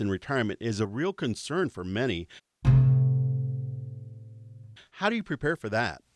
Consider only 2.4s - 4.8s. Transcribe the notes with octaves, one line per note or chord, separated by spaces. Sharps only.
A2 C3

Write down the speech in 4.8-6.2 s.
How do you prepare for that?